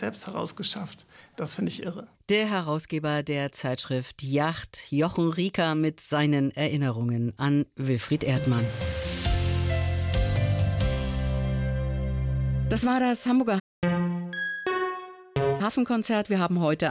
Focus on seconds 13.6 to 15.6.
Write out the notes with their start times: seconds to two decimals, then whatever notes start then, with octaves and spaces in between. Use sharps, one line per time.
13.83 F3
14.33 G#6
14.67 F#4
15.36 C#3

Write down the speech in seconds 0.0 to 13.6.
selbst heraus geschafft. Das finde ich irre. Der Herausgeber der Zeitschrift Yacht, Jochen Rieker, mit seinen Erinnerungen an Wilfried Erdmann. Das war das Hamburger